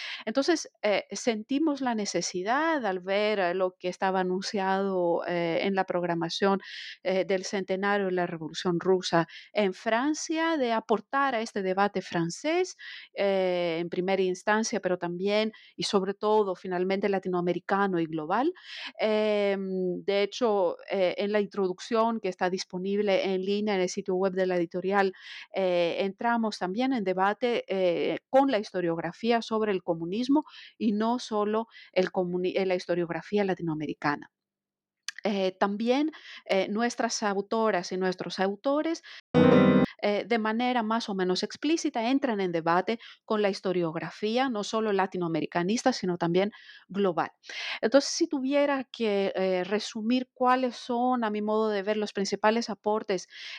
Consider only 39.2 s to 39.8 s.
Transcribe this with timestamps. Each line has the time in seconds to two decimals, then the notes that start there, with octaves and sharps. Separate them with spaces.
39.34 F#2 D#3 B3
39.43 C4
39.51 G3 B3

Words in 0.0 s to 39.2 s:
Entonces, eh, sentimos la necesidad al ver lo que estaba anunciado en la programación del centenario de la Revolución Rusa en Francia de aportar a este debate francés eh, en primera instancia, pero también y sobre todo finalmente latinoamericano y global. Em, de hecho, eh, en la introducción que está disponible en línea en el sitio web de la editorial, eh, entramos también en debate con la historiografía sobre el comunismo y no solo el la historiografía latinoamericana. Eh, también eh, nuestras autoras y nuestros autores